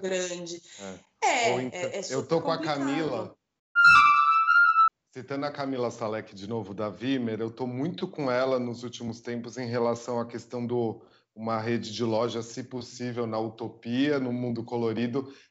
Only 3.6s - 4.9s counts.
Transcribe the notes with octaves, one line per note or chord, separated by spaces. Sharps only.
F6
E6
D6
E6
E6
F6
E6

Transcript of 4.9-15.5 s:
citando a Camila Salek de novo da Vimer, eu tô muito com ela nos últimos tempos em relação à questão do uma rede de lojas, se possível, na utopia, no mundo colorido,